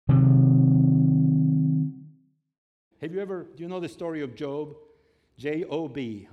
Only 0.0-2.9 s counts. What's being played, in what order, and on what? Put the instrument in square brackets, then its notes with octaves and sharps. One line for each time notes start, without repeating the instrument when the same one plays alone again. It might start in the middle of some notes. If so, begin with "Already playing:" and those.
[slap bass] C3 D#3 F#3